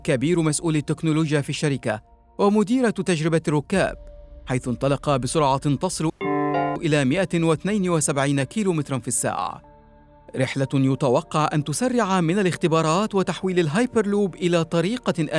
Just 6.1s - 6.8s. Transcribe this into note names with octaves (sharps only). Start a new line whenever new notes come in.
D3 G4
C5 F5 G#5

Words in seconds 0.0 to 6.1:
كبير مسؤول التكنولوجيا في الشركة ومديرة تجربة الركاب حيث انطلق بسرعة تصل